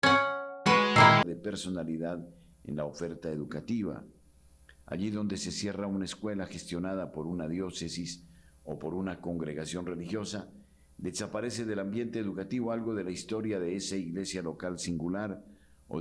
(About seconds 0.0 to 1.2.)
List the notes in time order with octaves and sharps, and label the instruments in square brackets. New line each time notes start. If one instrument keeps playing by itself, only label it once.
[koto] C#4 F#5
[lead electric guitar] G#3 [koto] F#4 B4
[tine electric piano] A#2 E6 C7 [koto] D#3 A#3 E4